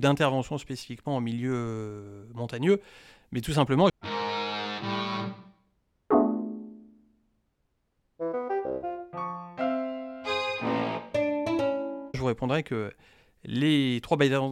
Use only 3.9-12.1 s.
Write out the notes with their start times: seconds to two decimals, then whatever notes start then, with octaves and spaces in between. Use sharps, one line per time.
4.04 G#2 A#4
4.82 A2 G3
6.10 A3 B3 D4 F4 F#4 G#4
8.21 E3
8.33 B3
8.50 G4
8.65 C2
8.83 F4
9.13 F3 C#6
9.58 C4 E5 F5
10.24 G#4 C5 D#6
10.61 A1 A#2 F3
11.14 D4
11.47 E4
11.59 C#4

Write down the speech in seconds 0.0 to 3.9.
d'intervention spécifiquement en milieu euh, montagneux. Mais tout simplement,